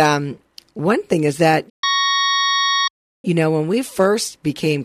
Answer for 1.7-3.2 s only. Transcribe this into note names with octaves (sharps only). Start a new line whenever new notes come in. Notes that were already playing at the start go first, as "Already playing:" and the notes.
C#6 A#6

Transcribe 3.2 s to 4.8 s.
you know, when we first became